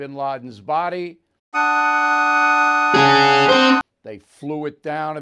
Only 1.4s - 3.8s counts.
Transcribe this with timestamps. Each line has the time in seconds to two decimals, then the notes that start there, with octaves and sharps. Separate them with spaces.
1.54 D4 F#5 D#6
2.94 C#4 G#4
3.49 C4 C5